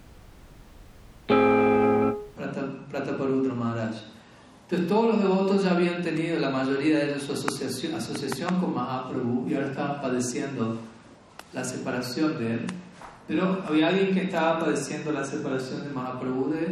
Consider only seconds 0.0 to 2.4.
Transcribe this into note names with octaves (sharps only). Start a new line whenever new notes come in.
A2 C4 G#4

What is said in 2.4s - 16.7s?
Prataparudra Maharaj. Entonces todos los devotos ya habían tenido, la mayoría de ellos, su asociación, asociación con Mahaprabhu y ahora estaban padeciendo la separación de él. Pero había alguien que estaba padeciendo la separación de Mahaprabhu